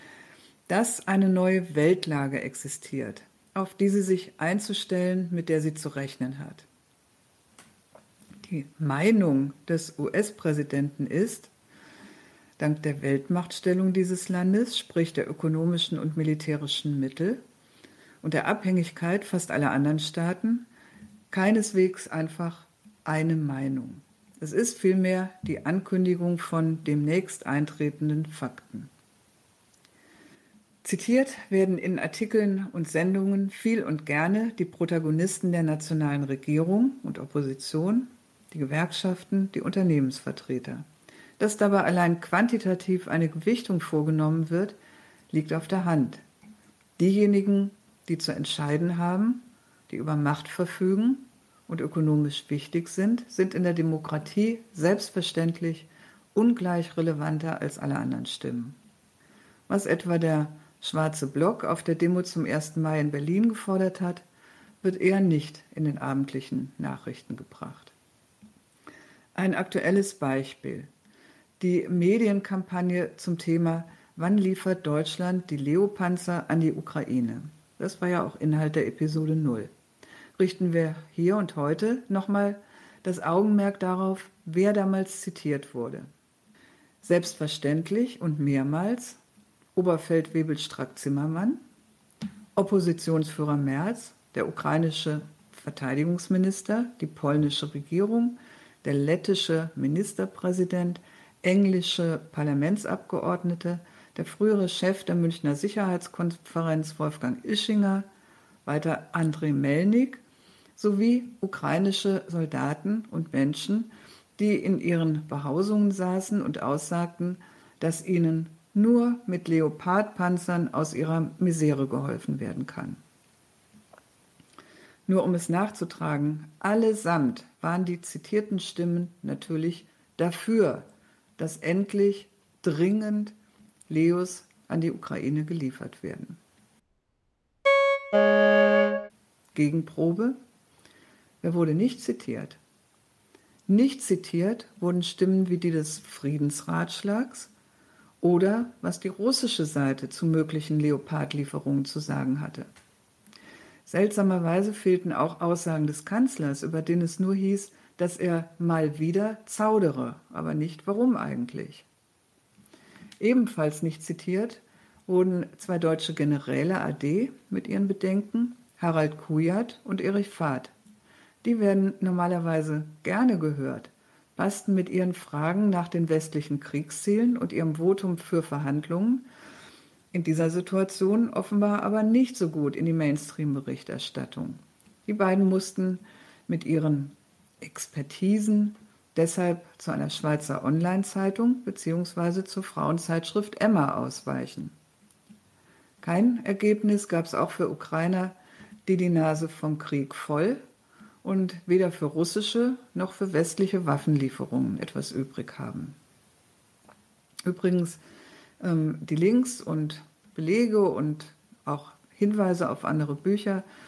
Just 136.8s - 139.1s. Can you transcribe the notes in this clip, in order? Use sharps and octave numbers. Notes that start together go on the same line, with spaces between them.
C#5
G#3 C#5